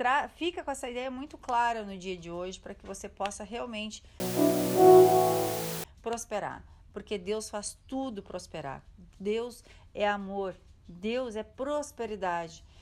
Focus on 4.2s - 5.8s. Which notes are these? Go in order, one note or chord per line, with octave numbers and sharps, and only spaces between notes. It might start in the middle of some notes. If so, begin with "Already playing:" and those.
Already playing: B2 F#3
D4 E4
A2 E3 E4 F#4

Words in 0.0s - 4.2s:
fica com essa ideia muito clara no dia de hoje para que você possa realmente